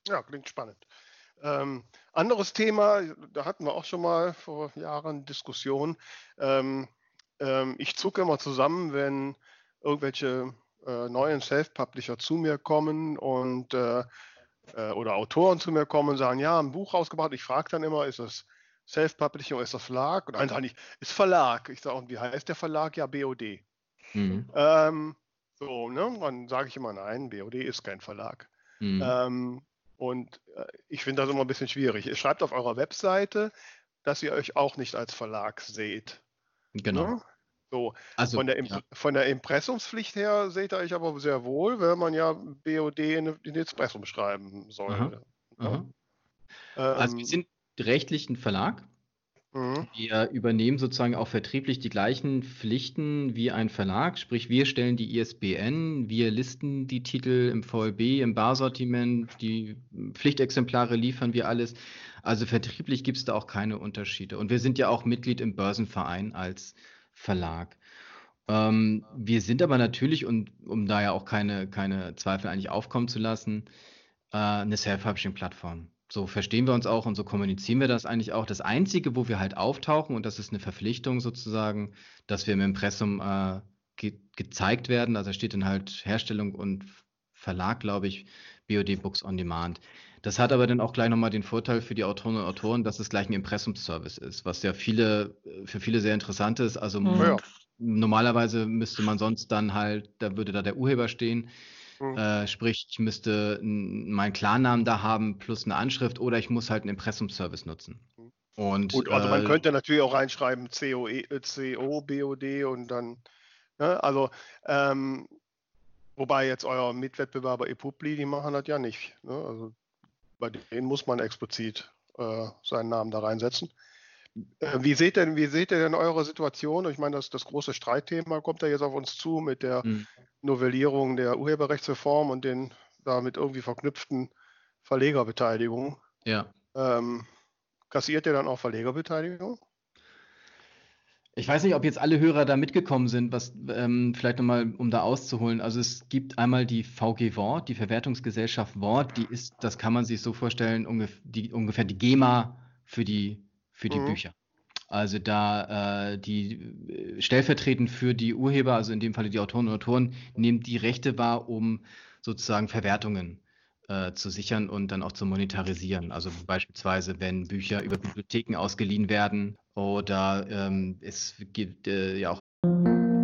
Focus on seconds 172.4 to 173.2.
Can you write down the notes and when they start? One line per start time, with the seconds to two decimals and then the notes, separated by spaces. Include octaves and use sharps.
172.64 F3
172.86 A#3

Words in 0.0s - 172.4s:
Ja, klingt spannend. Ähm, anderes Thema, da hatten wir auch schon mal vor Jahren Diskussion. Ähm, ähm, ich zucke immer zusammen, wenn irgendwelche äh, neuen Self-Publisher zu mir kommen und äh, äh, oder Autoren zu mir kommen und sagen, ja, ein Buch rausgebracht. Ich frage dann immer, ist das Self-Publishing oder ist das Verlag? Und dann sage ich, ist Verlag. Ich sage, und wie heißt der Verlag? Ja, BOD. Mhm. Ähm, so, ne? Dann sage ich immer, nein, BOD ist kein Verlag. Mhm. Ähm, und äh, ich finde das immer ein bisschen schwierig. Ihr schreibt auf eurer Webseite, dass ihr euch auch nicht als Verlag seht. Genau. Ne? So, also, von, der ja. von der Impressumspflicht her seht ihr euch aber sehr wohl, weil man ja BOD in, in Impressum schreiben soll. Aha. Aha. Ähm, also wir sind rechtlich ein Verlag. Mhm. Wir übernehmen sozusagen auch vertrieblich die gleichen Pflichten wie ein Verlag, sprich wir stellen die ISBN, wir listen die Titel im VLB, im Barsortiment, die Pflichtexemplare liefern wir alles. Also vertrieblich gibt es da auch keine Unterschiede. Und wir sind ja auch Mitglied im Börsenverein als Verlag. Ähm, wir sind aber natürlich, und um da ja auch keine, keine Zweifel eigentlich aufkommen zu lassen, äh, eine Self-Publishing-Plattform. So verstehen wir uns auch und so kommunizieren wir das eigentlich auch. Das Einzige, wo wir halt auftauchen, und das ist eine Verpflichtung sozusagen, dass wir im Impressum äh, ge gezeigt werden. Also da steht dann halt Herstellung und Verlag, glaube ich, BOD Books on Demand. Das hat aber dann auch gleich nochmal den Vorteil für die Autorinnen und Autoren, dass es gleich ein Impressumsservice ist, was ja viele, für viele sehr interessant ist. Also mhm. normalerweise müsste man sonst dann halt, da würde da der Urheber stehen. Mhm. Äh, sprich, ich müsste meinen Klarnamen da haben plus eine Anschrift oder ich muss halt einen Impressumservice nutzen. Mhm. Und, Gut, also man äh, könnte natürlich auch reinschreiben COE, CO, BOD und dann, ne, also ähm, wobei jetzt euer Mitwettbewerber ePubli, die machen das ja nicht. Ne? Also bei denen muss man explizit äh, seinen Namen da reinsetzen. Äh, wie seht denn, wie seht ihr denn eure Situation? Ich meine, das, das große Streitthema kommt ja jetzt auf uns zu mit der mhm. Novellierung der Urheberrechtsreform und den damit irgendwie verknüpften Verlegerbeteiligungen. Ja. Ähm, Kassiert ihr dann auch Verlegerbeteiligung? Ich weiß nicht, ob jetzt alle Hörer da mitgekommen sind, was ähm, vielleicht nochmal, um da auszuholen. Also es gibt einmal die VG Wort, die Verwertungsgesellschaft Wort, die ist, das kann man sich so vorstellen, ungef die, ungefähr die GEMA für die, für die mhm. Bücher. Also da äh, die äh, stellvertretend für die Urheber, also in dem Falle die Autoren und Autoren, nehmen die Rechte wahr, um sozusagen Verwertungen äh, zu sichern und dann auch zu monetarisieren. Also beispielsweise, wenn Bücher über Bibliotheken ausgeliehen werden oder ähm, es gibt äh, ja auch